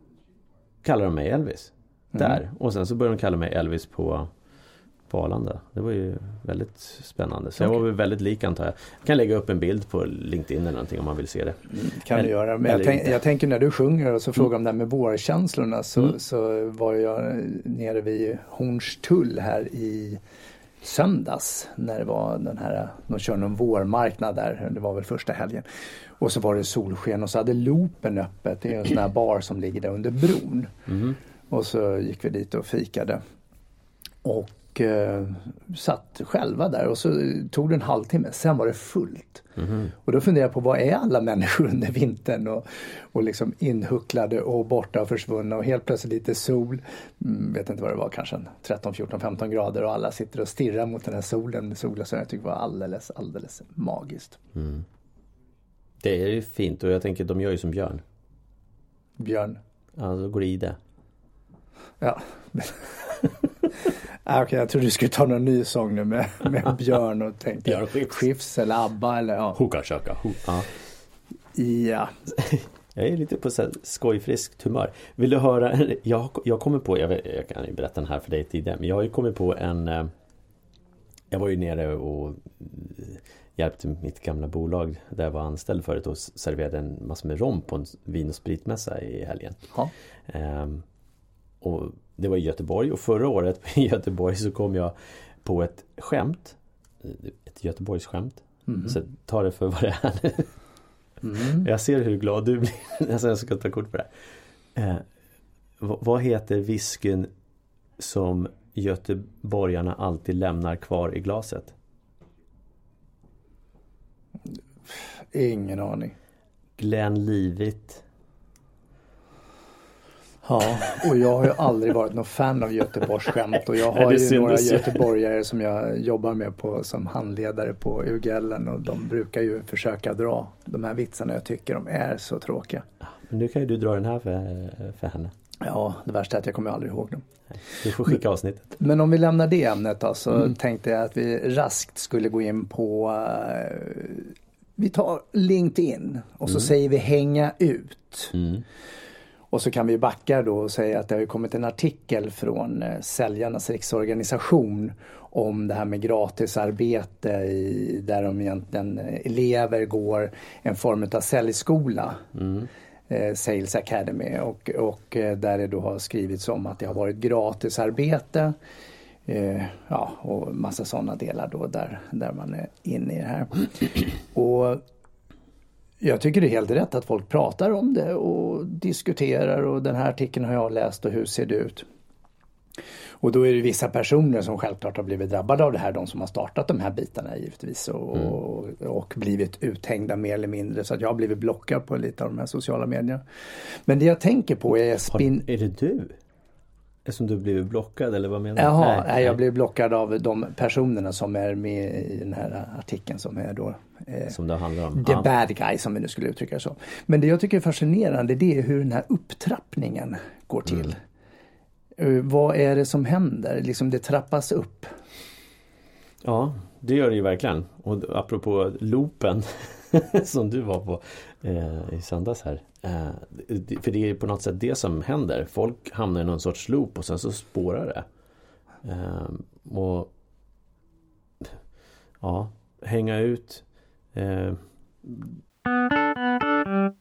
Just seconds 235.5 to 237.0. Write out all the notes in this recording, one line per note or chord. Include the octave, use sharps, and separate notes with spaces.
B3
D4 A4
B3
D4 A4
G3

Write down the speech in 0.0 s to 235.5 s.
kallade de mig Elvis där. Och sen så började de kalla mig Elvis på, på Arlanda. Det var ju väldigt spännande. Så jag var väldigt lik antar jag. Jag kan lägga upp en bild på LinkedIn eller någonting om man vill se det. kan Eller- du göra. Men jag, tänk, jag tänker när du sjunger och så frågar om det här med vårkänslorna så, Mm. så var jag nere vid Hornstull här i söndags när det var den här, de kör någon vårmarknad där, det var väl första helgen. Och så var det solsken och så hade Loopen öppet, det är en sån här bar som ligger där under bron. Mhm. Och så gick vi dit och fikade. Och eh, satt själva där och så tog det en halvtimme, sen var det fullt. Mhm. Och då funderar jag på vad är alla människor under vintern och, och liksom inhucklade och borta och försvunna och helt plötsligt lite sol. Mm, vet inte vad det var, kanske en 13, 14, 15 grader och alla sitter och stirrar mot den här solen med solglasögon. Jag tycker det var alldeles, alldeles magiskt. Det är ju fint och jag tänker de gör ju som Björn. Björn. Ja, då går det i det. Ja. ah, Okej, jag trodde du skulle ta någon ny sång nu med, med Björn och tänkte Björn Skifs. Skifs eller ABBA eller ja. Hoka shaka ho. Ja. ja. Jag är lite på så här skojfriskt humör. Vill du höra? Jag, jag kommer på, jag, jag kan ju berätta den här för dig tidigare, men jag har ju kommit på en eh, Jag var ju nere och eh, hjälpte mitt gamla bolag där jag var anställd förut och serverade en massa med rom på en vin och spritmässa i helgen. ja. Ehm, och det var i Göteborg och förra året i Göteborg så kom jag på ett skämt. Ett Göteborgsskämt. Så ta det för vad det är nu. Mm. Jag ser hur glad du blir. Alltså jag ska ta kort på det här. Eh, vad, heter whiskyn som göteborgarna alltid lämnar kvar i glaset? Ingen aning. Glenlivet. Ja, och jag har ju aldrig varit någon fan av Göteborgsskämt och jag Nej, har det ju några göteborgare som jag jobbar med på som handledare på UGL och de brukar ju försöka dra de här vitsarna. Jag tycker de är så tråkiga. Men nu kan ju du dra den här för, för henne. Ja, det värsta är att jag kommer aldrig ihåg dem. Du får skicka avsnittet. Men om vi lämnar det ämnet då så Mm. tänkte jag att vi raskt skulle gå in på eh, Vi tar LinkedIn och så säger vi hänga ut. Mm. Och så kan vi backa då och säga att det har kommit en artikel från eh, Säljarnas riksorganisation om det här med gratisarbete i, där de egentligen eh, elever går en form av säljskola. Eh, Sales Academy och, och där det då har skrivits om att det har varit gratisarbete. Eh, ja, och massa sådana delar då där, där man är inne i det här. Och jag tycker det är helt rätt att folk pratar om det och diskuterar och den här artikeln har jag läst och hur ser det ut? Och då är det vissa personer som självklart har blivit drabbade av det här, de som har startat de här bitarna givetvis och, och, och blivit uthängda mer eller mindre. Så att jag har blivit blockad på lite av de här sociala medierna. Men det jag tänker på är Har, spin... är det du? Eftersom du blev blockad eller vad menar du? Jaha, nej, jag blev blockad av de personerna som är med i den här artikeln som är då eh, Som det handlar om? The ja. bad guy som vi nu skulle uttrycka det så. Men det jag tycker är fascinerande det är hur den här upptrappningen går till. Mm. Uh, vad är det som händer? Liksom det trappas upp. Ja, det gör det ju verkligen. Och apropå loopen som du var på eh, i söndags här. Eh, för det är på något sätt det som händer. Folk hamnar i någon sorts loop och sen så spårar det. Eh, och Ja, hänga ut eh,